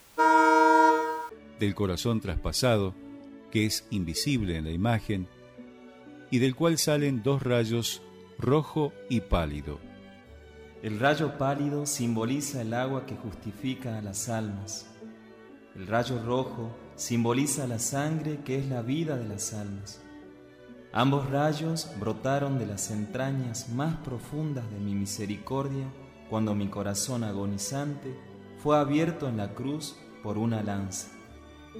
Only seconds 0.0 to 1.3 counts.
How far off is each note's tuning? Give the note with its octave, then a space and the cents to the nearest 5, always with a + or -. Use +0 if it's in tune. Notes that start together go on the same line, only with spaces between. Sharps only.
D#4 +40 A#4 +0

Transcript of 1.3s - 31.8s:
del corazón traspasado, que es invisible en la imagen, y del cual salen dos rayos rojo y pálido. El rayo pálido simboliza el agua que justifica a las almas. El rayo rojo simboliza la sangre que es la vida de las almas. Ambos rayos brotaron de las entrañas más profundas de mi misericordia cuando mi corazón agonizante fue abierto en la cruz por una lanza.